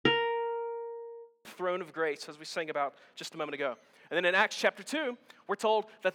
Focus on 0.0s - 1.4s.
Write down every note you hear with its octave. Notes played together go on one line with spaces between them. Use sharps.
A#4